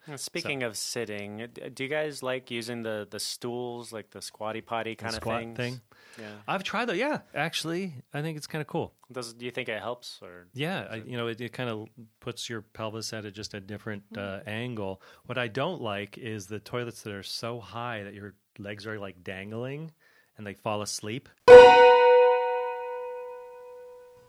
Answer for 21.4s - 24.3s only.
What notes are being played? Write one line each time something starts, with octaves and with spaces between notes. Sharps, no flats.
B4 F#5 A#5